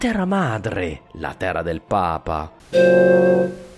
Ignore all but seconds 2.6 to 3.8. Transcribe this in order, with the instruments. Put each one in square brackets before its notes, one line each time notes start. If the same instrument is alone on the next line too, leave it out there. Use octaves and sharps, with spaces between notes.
[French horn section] A#2 C#3 F#3 [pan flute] C5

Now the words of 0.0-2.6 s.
terra madre, la terra del Papa,